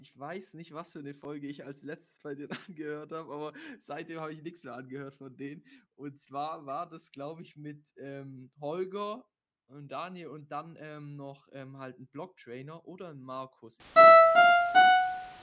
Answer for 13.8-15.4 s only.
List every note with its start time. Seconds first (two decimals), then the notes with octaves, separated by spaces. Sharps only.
13.97 E5
14.36 F5
14.75 F#5